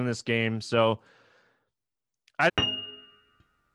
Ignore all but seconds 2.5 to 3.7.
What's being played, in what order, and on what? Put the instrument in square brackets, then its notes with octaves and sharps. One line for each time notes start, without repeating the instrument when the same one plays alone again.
[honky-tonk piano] F7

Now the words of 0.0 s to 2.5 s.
in this game. So I